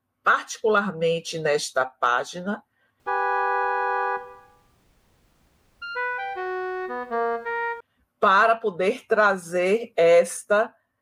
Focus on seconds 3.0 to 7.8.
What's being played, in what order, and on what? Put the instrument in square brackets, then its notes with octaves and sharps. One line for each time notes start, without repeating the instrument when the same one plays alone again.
[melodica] G4 B4 G#5
[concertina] F6
B4
G5
F#4
B3
A#3
A#4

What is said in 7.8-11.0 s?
para poder trazer esta,